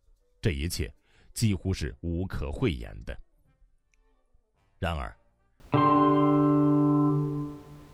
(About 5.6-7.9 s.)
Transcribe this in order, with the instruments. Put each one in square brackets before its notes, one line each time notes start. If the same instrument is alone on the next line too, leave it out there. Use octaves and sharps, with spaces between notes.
[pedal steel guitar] D3 G4 C6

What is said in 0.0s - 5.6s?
这一切。几乎是无可讳言的。然而，